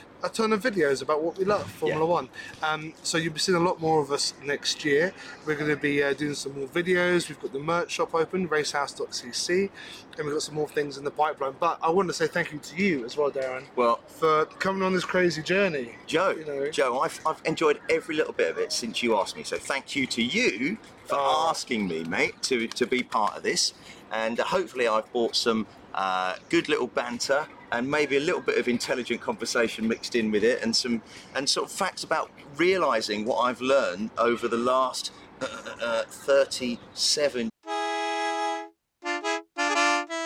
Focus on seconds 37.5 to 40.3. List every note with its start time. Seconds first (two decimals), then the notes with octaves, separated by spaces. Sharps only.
37.66 E4 G#4
39.05 D4 F4
39.23 E4 G#4
39.58 D4 F4
39.70 G#4
39.75 D4 F4
40.10 E4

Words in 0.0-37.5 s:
a ton of videos about what we love, Formula Yeah. One. Um, so you'll be seeing a lot more of us next year. We're going to be uh, doing some more videos. We've got the merch shop open, racehouse.cc, and we've got some more things in the pipeline. But I want to say thank you to you as well, Darren, well, for coming on this crazy journey. Joe, You know. Joe, I've, I've enjoyed every little bit of it since you asked me. So thank you to you for Oh. asking me, mate, to, to be part of this. And hopefully, I've brought some uh, good little banter and maybe a little bit of intelligent conversation mixed in with it, and some and sort of facts about realizing what I've learned over the last uh, uh, 37